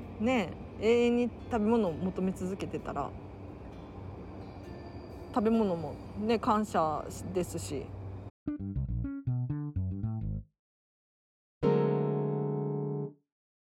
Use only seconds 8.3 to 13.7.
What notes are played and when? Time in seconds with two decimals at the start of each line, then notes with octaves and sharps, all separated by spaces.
8.48 D4
8.59 G2
8.76 C2
8.88 A#1
9.04 C#4
9.27 B2
9.50 D3
9.76 F#2
9.91 G2
10.03 A2
10.21 G#1
11.63 D3 F#3 G#3 A3 C4 A#4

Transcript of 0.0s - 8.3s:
ねえ。永遠に食べ物を求め続けてたら食べ物もね感謝ですし